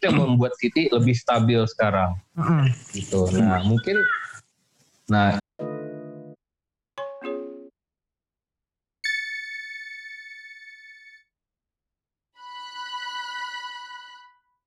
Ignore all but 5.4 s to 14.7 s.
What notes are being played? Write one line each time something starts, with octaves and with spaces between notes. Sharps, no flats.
D3 D#3 A3 F4 B4 D#5
C#5 G#5 C6 C#6
B3 C#4 F4 G#4 C#5
A6 C#7
B5 F#6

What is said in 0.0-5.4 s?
yang membuat City lebih stabil sekarang Mm-mm. gitu. Nah mungkin, nah